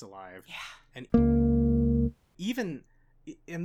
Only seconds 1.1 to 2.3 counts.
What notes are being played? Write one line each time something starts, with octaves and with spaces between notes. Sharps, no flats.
C#2 A#3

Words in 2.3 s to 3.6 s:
even, and